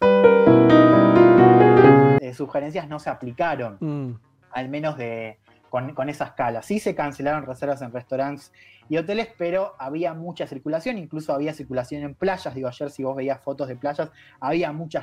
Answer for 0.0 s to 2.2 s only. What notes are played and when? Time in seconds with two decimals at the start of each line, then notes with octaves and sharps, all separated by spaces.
0.01 G3 B4
0.24 A#4
0.46 B2 E4
0.70 D#4
0.92 G3 E4
1.16 F4
1.38 B2 F#4
1.60 G#4
1.77 G4
1.84 C#3 G#4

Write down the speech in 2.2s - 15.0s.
eh, sugerencias no se aplicaron, mm. al menos de, con, con, esa escala. Sí se cancelaron reservas en restaurantes y hoteles, pero había mucha circulación, incluso había circulación en playas. Digo, ayer si vos veías fotos de playas, había mucha